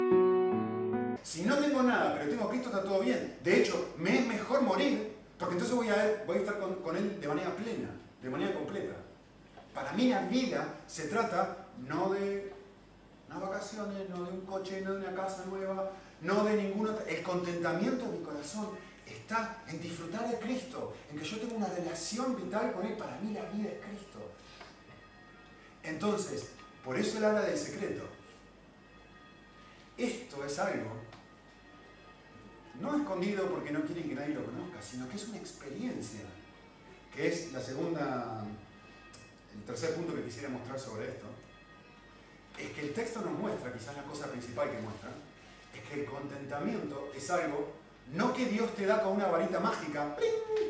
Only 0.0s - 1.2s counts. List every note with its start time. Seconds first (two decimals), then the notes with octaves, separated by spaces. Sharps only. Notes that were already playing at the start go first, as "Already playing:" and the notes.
Already playing: B3 F#4
0.11 F#3
0.52 A2
0.93 B3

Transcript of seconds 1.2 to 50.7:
Si no tengo nada, pero tengo Cristo, está todo bien. De hecho, me es mejor morir, porque entonces voy a, voy a estar con, con Él de manera plena, de manera completa. Para mí la vida se trata no de unas vacaciones, no de un coche, no de una casa nueva, no de ninguna... El contentamiento de mi corazón está en disfrutar de Cristo, en que yo tengo una relación vital con Él. Para mí la vida es Cristo. Entonces, por eso Él habla del secreto. Esto es algo no escondido porque no quieren que nadie lo conozca, sino que es una experiencia, que es la segunda, el tercer punto que quisiera mostrar sobre esto, es que el texto nos muestra, quizás la cosa principal que muestra, es que el contentamiento es algo no que Dios te da con una varita mágica, ¡pling!